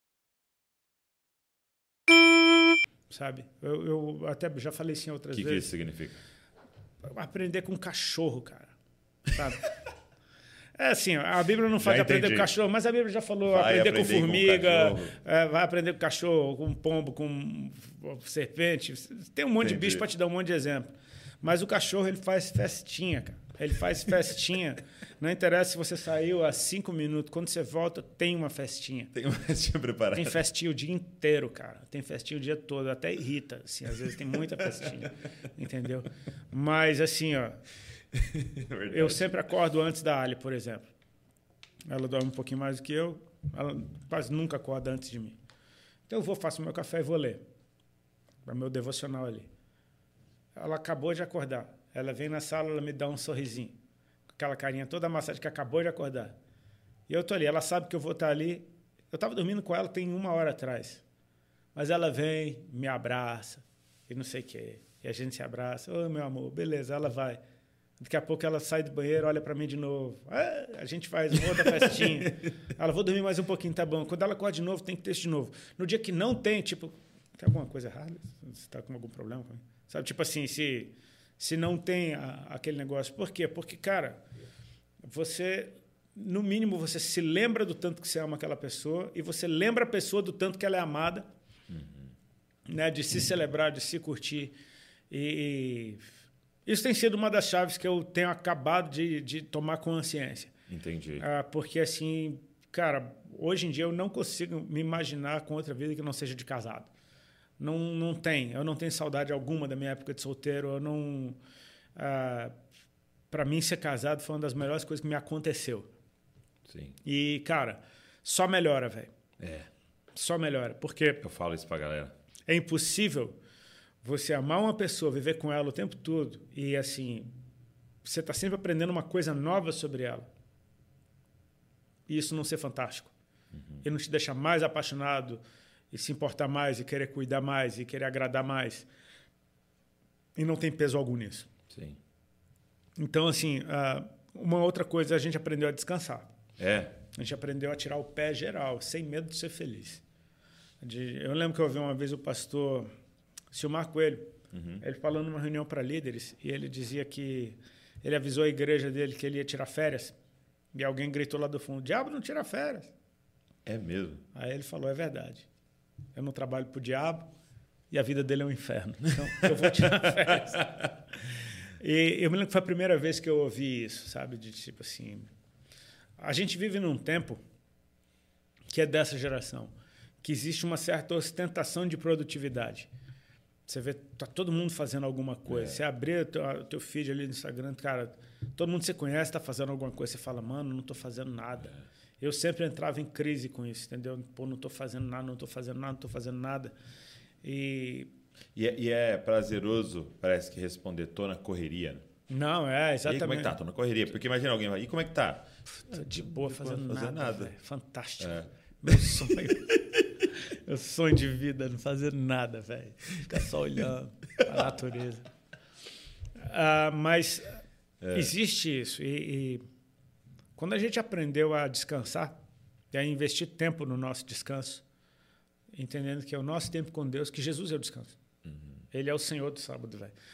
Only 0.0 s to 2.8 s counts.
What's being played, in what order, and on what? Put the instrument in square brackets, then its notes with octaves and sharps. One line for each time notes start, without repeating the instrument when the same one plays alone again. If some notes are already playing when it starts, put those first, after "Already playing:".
[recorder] E4 [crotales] D7 G7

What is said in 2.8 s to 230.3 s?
sabe? Eu, eu até já falei isso em O outras que, que isso vezes. significa? aprender com cachorro, cara. Sabe? É assim, a Bíblia não Já de aprender entendi. com cachorro, mas a Bíblia já falou Vai aprender, com aprender com formiga, cachorro. é, vai aprender com cachorro, com pombo, com serpente. Tem um monte de Entendi. bicho para te dar um monte de exemplo. Mas o cachorro ele faz festinha, cara. Ele faz festinha. não interessa se você saiu há cinco minutos. Quando você volta, tem uma festinha. Tem uma festinha preparada. Tem festinha o dia inteiro, cara. Tem festinha o dia todo. Até irrita, assim. Às vezes tem muita festinha. entendeu? Mas, assim, ó. É. Eu sempre acordo antes da Ali, por exemplo. Ela dorme um pouquinho mais do que eu. Ela quase nunca acorda antes de mim. Então eu vou, faço meu café e vou ler. Para meu devocional ali. Ela acabou de acordar. Ela vem na sala, ela me dá um sorrisinho. Com aquela carinha toda amassada que acabou de acordar. E eu tô ali. Ela sabe que eu vou estar ali. Eu estava dormindo com ela tem uma hora atrás. Mas ela vem, me abraça e não sei o quê. E a gente se abraça. Ô, meu amor, beleza, ela vai. Daqui a pouco ela sai do banheiro, olha para mim de novo. Ah, a gente faz uma outra festinha. ela, vou dormir mais um pouquinho, tá bom. Quando ela acorda de novo, tem que ter isso de novo. No dia que não tem, tipo, tem alguma coisa errada? Você tá com algum problema? Sabe, tipo assim, se, se não tem a- aquele negócio. Por quê? Porque, cara, você, no mínimo, você se lembra do tanto que você ama aquela pessoa e você lembra a pessoa do tanto que ela é amada, né? De se celebrar, de se curtir. E isso tem sido uma das chaves que eu tenho acabado de, de tomar consciência. Entendi. Ah, porque, assim, cara, hoje em dia eu não consigo me imaginar com outra vida que não seja de casado. Não, não tem. Eu não tenho saudade alguma da minha época de solteiro. Eu não. Ah, para mim, ser casado foi uma das melhores coisas que me aconteceu. Sim. E, cara, só melhora, velho. É. Só melhora. Porque Eu falo isso pra galera. é impossível você amar uma pessoa, viver com ela o tempo todo e assim, você está sempre aprendendo uma coisa nova sobre ela. E isso não ser fantástico. E não te deixar mais apaixonado e se importar mais e querer cuidar mais e querer agradar mais. E não tem peso algum nisso. Sim. Então, assim, ah, uma outra coisa, a gente aprendeu a descansar. É. A gente aprendeu a tirar o pé geral, sem medo de ser feliz. De- eu lembro que eu ouvi uma vez o pastor Silmar Coelho, ele falando numa reunião para líderes, e ele dizia que ele avisou a igreja dele que ele ia tirar férias, e alguém gritou lá do fundo: Diabo não tira férias. É mesmo. Aí ele falou: É verdade. Eu não trabalho para o diabo e a vida dele é um inferno. Então eu vou tirar férias. E eu me lembro que foi a primeira vez que eu ouvi isso, sabe? De tipo assim. A gente vive num tempo que é dessa geração, que existe uma certa ostentação de produtividade. Você vê, tá todo mundo fazendo alguma coisa. Você abrir o teu, teu feed ali no Instagram, cara, todo mundo que você conhece está fazendo alguma coisa. Você fala, mano, não estou fazendo nada. Eu sempre entrava em crise com isso, entendeu? Pô, não estou fazendo nada, não estou fazendo nada, não estou fazendo nada. E E é, e é prazeroso, parece que responder, tô na correria. né? não, é E aí, exatamente. como é que tá? Tô na correria. Porque imagina alguém vai, e como é que tá? Tô de boa fazendo fazer nada. nada. velho. Fantástico. É. Meu sonho. Meu sonho de vida, não fazer nada, velho. Ficar só olhando a natureza. Ah, mas É. existe isso. E, e quando a gente aprendeu a descansar e a investir tempo no nosso descanso, entendendo que é o nosso tempo com Deus, que Jesus é o descanso. Ele é o Senhor do sábado, velho.